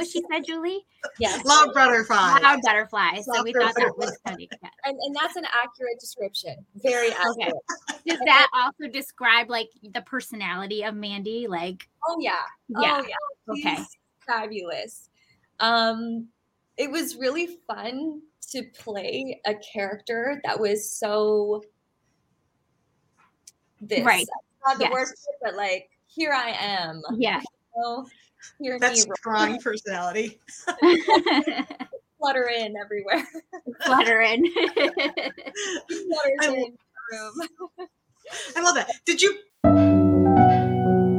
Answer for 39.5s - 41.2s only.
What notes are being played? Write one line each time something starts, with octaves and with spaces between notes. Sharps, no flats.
G2 E5
F#3
F#3
G5
B2 F#5
F#3
F#3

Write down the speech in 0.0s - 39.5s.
what she said, Julie? Yes. Loud butterflies. Loud butterflies. so we thought that was funny. Yeah. And, and that's an accurate description. Very accurate. Okay. Does that also describe like the personality of Mandy? Like, oh yeah, yeah, oh, yeah. okay, fabulous. Um, it was really fun to play a character that was so this. Right. Not the yes. word, but like here I am. Yeah. You know? Hear That's strong personality. Flutter in everywhere. Flutter in. I, in I love that. Did you